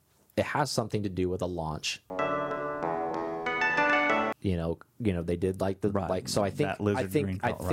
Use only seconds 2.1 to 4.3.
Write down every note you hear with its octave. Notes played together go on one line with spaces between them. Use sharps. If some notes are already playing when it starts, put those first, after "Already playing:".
Already playing: F#2
D3 E5
D3
E2
E2
B3 F#5
A5
D4 A5
A5
F#5
A2 E5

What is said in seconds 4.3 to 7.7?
You know, you know they did like the Right. like. So I think That lizard I think green I color, right.